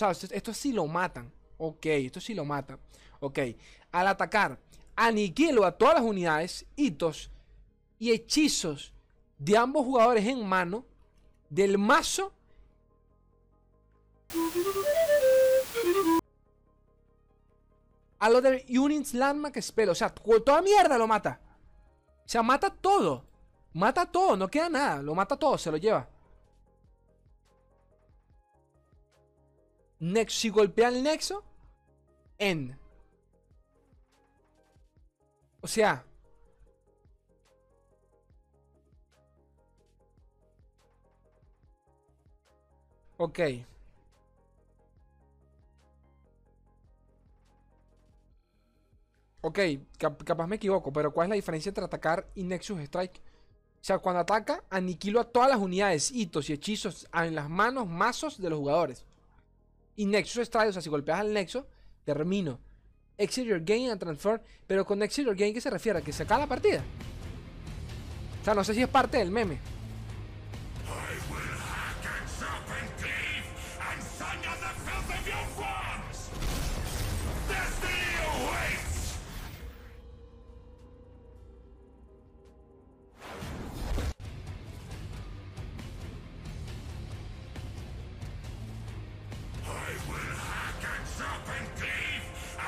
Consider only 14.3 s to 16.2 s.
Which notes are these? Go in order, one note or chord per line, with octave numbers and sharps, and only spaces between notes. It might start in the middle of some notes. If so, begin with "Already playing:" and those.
E4
F4
G4
G4
D5
E5
D5
C5
A#4
F4
G4
E4